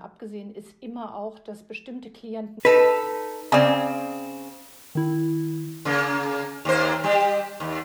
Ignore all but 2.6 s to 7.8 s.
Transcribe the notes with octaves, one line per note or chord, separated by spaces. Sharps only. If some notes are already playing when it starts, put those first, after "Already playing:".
D#4 A4 B4
C#3 C4 D5 G#5
D#3 E4
C#3 A#3
D#2 A#3 C5
G3 G4
D#2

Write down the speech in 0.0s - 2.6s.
abgesehen, ist immer auch, dass bestimmte Klienten